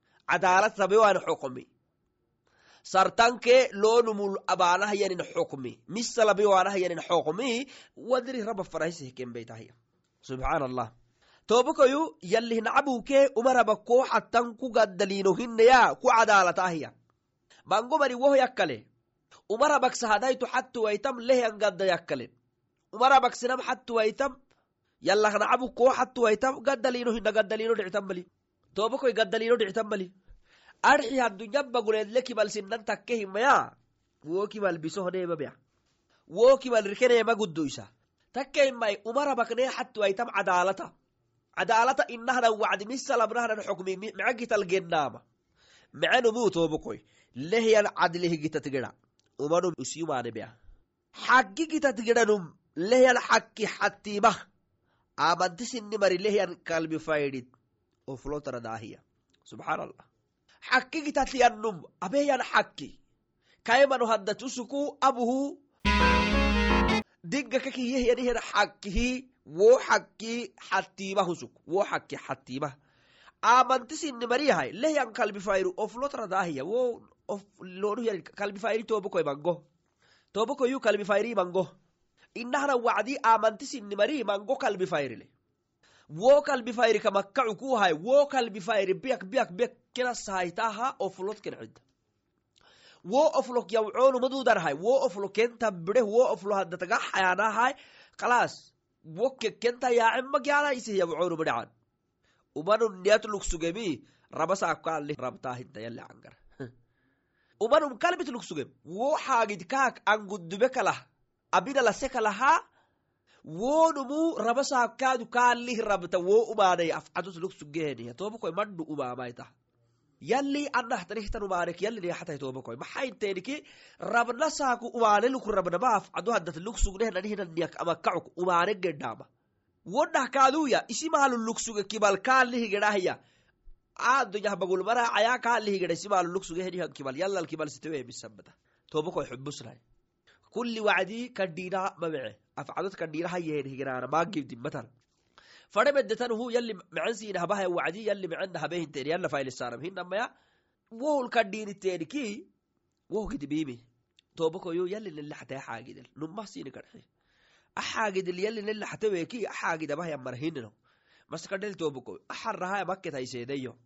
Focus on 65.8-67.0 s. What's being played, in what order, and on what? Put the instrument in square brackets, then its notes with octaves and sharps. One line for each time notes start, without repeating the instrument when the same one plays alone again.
[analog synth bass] C2 [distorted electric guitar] G#3 [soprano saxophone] B5
[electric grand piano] F2 G6 [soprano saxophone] B4
[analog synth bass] A#1 [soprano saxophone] C#4
[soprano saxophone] A#4
[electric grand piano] F2
[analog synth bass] A3 [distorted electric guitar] F#4 G#4 [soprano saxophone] A4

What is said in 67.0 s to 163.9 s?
Digga kakiyehyanihyan xakkihi wo xakki xattimahusuk wo xakki xattimah amanti sinni mariyahay lehyan kalbi fayru oflotara daahiya wo lonuhyan kalbi fayri tobakoy mango. Tobakoyu kalbi fayri mango inahna wacdi amanti sinni mari mango kalbi fayrile wo kalbi fayri kamakkacu kuhay wo kalbi fayri biyak biyak biyak kena sahaytaha oflot ken cidda wo oflok yawcoonumadudarhay wo oflo kenta bideh wo oflo haddataga xayaanahay kalas wo kekenta yaacemagyaalaisih yawcoonuma umanum niyat lugsugemi rabasaakaalih rabtaahinta yale cangar umanum kalbit lugsugem wo xaagid kaak angudube kalah abina lase kalaha wonumu rabasaakaadu kaalih rabta wo umaanay afcatus lugsugeheniya tobakoy maddu umaamaita. Yalli anahtanihtan umaanek tobakoy maxainteeniki rabna saaku umaane luk rabnama afcadu haddat lugsugnehnanihinanik amakacuk umaane gedhaama wodhah kaaduya isimahalu lugsuge kibal kaalihi gedhahya aadoyah bagulmaraacayaa kaalihi gedha isimahalu lugsugehenihan kibal yallal kibal sitewehmisabata tobakoy xubusnay kulli wacdi kadhiina mamece afcadod kadhiinaha yehenhigeraana maagibdimmatan fare bedetanuhu yalli mecen siinahabahaya wacdi yalli mecen habehinteen yalla faylisaanam hinamaya wohul kadhiiniteeniki woh gidibimi tobakoyo yalli nelaxatay axaagidel numah siini kadhe. Axaagidel yalli nelaxateweki axaagidabahaya marhinino maskadhel tobakoy axarahaya maket